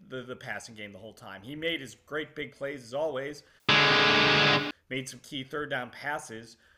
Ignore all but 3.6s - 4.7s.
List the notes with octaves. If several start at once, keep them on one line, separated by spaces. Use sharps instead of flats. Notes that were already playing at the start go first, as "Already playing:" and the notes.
D3 G#3